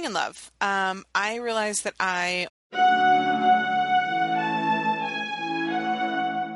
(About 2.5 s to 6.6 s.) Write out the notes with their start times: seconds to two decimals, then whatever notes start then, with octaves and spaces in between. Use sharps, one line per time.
2.73 D3 F#3 A3 C#4 F#5
3.39 F#5
4.05 E3 A3 C#4
4.38 A5
5.03 G#5
5.37 E3 A3 C#4
5.70 F#5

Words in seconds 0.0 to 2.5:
in love. Um, I realized that I